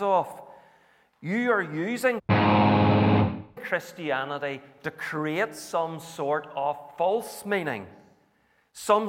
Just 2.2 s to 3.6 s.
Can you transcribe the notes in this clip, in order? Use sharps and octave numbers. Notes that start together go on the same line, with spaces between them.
F2 G#2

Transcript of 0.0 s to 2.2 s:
of. You are using